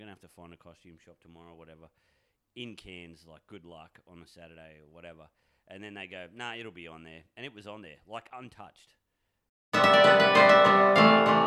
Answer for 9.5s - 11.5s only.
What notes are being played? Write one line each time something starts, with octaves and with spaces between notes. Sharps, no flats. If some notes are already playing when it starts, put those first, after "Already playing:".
C3 G3 B3 E5
E5
D5
C3 G3 B3 B4
B4
C3 G3 B3 C5
E5
C3 G3 B3
C3 E3 A3 F5
C3 E3 A3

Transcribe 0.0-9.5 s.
gonna have to find a costume shop tomorrow, or whatever, in Cairns. Like, good luck on a Saturday or whatever. And then they go, nah, it'll be on there, and it was on there, like untouched.